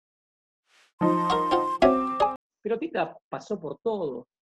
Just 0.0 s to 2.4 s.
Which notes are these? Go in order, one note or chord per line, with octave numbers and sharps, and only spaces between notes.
F3 D#4 C6
A#4 E5 F#5 C#6
C4 F4 F#5
C4 C#4 F#4 C#5 E5 G#5 D6
G#4 D5 G#5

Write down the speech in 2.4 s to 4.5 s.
pero Tita pasó por todo,